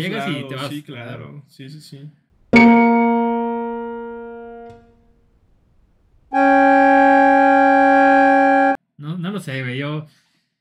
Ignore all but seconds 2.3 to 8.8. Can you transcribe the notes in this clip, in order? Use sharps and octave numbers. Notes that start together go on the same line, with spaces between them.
A#3 C#7
C#4 G5 G#5